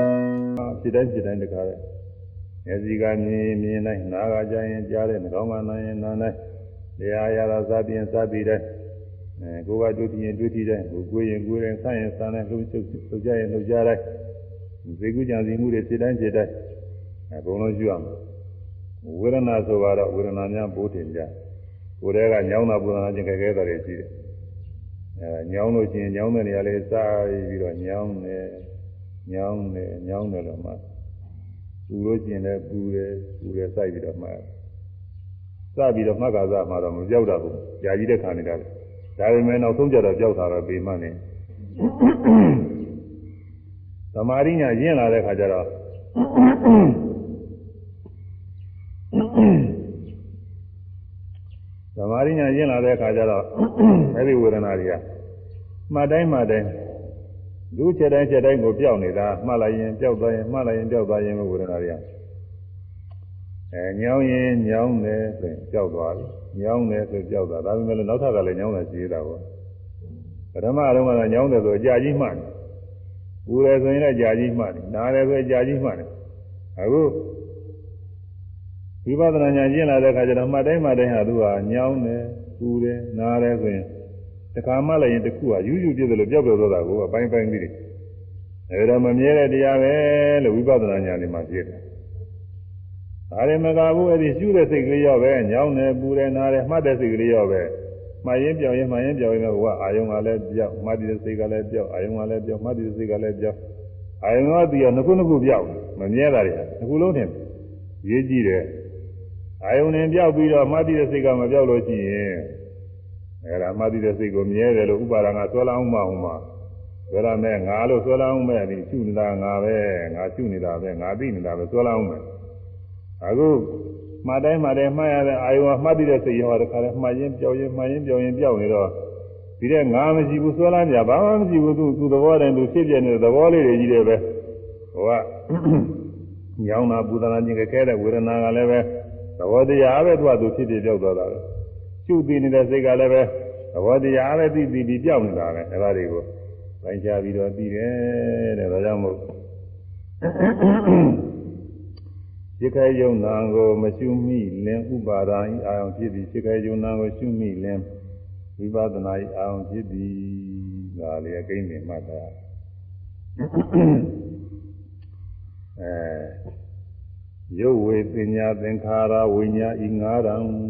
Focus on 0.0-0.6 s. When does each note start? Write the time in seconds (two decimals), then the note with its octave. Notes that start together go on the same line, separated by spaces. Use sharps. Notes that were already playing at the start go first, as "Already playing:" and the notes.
Already playing: B2 B3 D#5